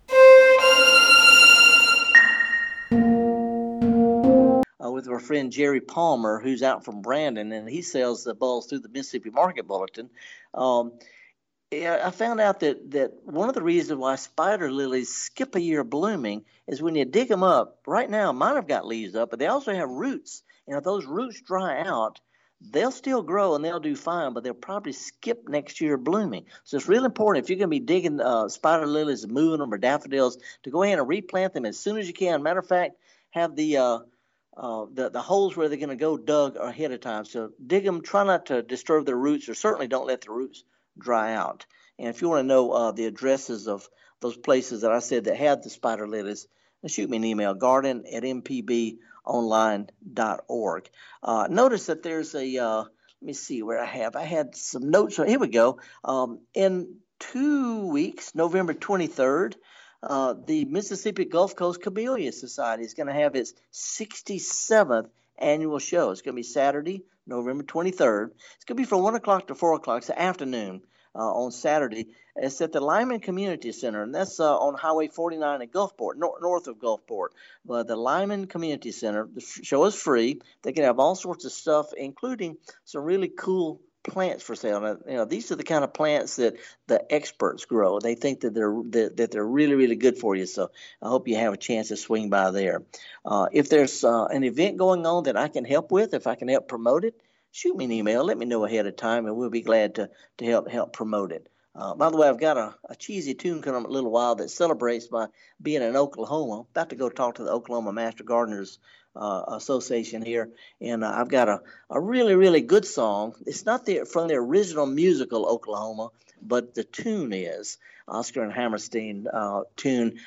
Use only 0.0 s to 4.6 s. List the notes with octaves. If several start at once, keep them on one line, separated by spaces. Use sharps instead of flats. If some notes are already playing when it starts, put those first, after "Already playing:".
C5
F6
A#6
A#3
A#3
C4